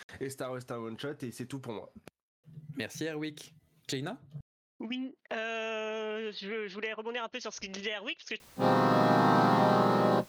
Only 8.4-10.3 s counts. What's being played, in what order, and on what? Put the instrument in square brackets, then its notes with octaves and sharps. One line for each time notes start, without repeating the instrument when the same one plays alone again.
[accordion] B2 D#3 F3 G3 G#3 C4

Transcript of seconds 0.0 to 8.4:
Et ça reste un one-shot et c'est tout pour moi. Merci Erwick. Jaina Oui, Euh, je, voulais rebondir un peu sur ce que disait Erwick, parce que je